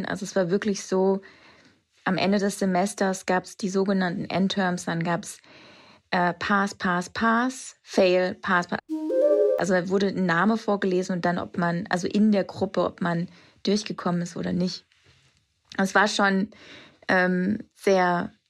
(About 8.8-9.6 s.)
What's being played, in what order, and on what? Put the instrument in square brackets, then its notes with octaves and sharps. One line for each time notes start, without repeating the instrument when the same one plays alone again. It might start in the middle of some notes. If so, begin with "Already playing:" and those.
[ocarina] D#4
C5
D5
G#4
C5